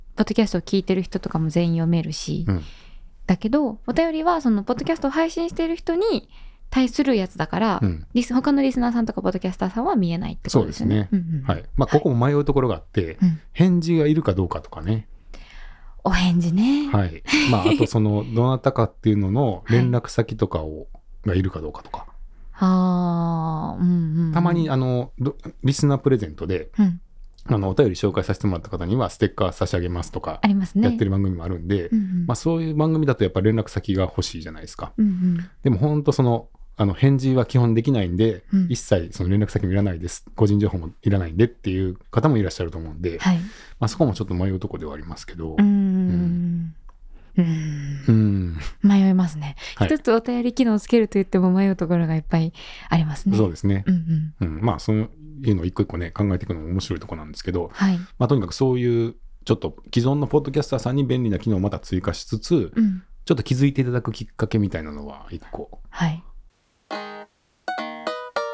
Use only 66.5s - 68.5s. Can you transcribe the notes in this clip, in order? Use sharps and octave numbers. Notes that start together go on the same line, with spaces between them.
D#3 G#3 D#4
F#5
D#3 A#3
B4 D#5
A#4 D5